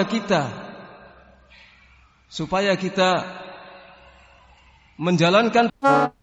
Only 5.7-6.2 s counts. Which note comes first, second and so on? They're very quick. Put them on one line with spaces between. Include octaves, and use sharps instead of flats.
C#4 D3 B3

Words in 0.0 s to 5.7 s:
kita supaya kita menjalankan